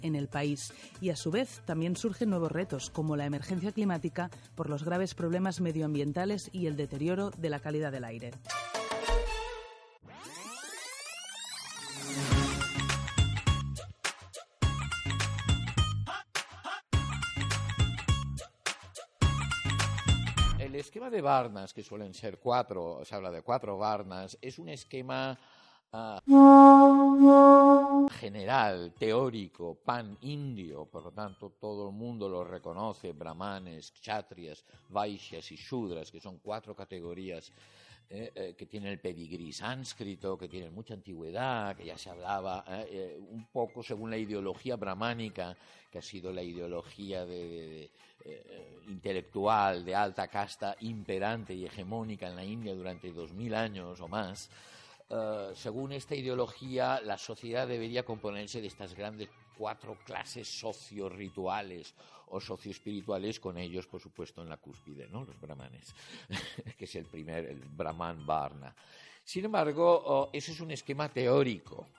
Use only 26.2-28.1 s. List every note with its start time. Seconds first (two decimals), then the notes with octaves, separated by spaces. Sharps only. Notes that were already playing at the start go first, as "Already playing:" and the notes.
26.29 C#4
27.19 C#4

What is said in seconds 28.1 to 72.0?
general, teórico, pan-indio, por lo tanto todo el mundo lo reconoce, brahmanes, kshatriyas, vaishyas y shudras, que son cuatro categorías eh, eh, que tienen el pedigrí sánscrito, que tienen mucha antigüedad, que ya se hablaba eh, un poco según la ideología brahmánica, que ha sido la ideología intelectual de alta casta imperante y hegemónica en la India durante dos mil años o más. según esta ideología, la sociedad debería componerse de estas grandes cuatro clases socio-rituales o socio-espirituales, con ellos, por supuesto, en la cúspide, ¿no? Los brahmanes, que es el primer, el brahman varna. Sin embargo, oh, eso es un esquema teórico.